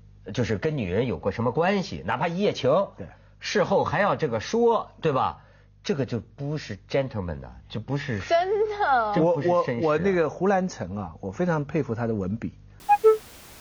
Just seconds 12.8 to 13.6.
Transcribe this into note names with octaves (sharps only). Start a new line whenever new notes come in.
G#5
A4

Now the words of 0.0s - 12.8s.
就是跟女人有过什么关系，哪怕一夜情，对，事后还要这个说，对吧？这个就不是 gentleman 的，就不是真的我我我那个胡兰成啊，我非常佩服他的文笔。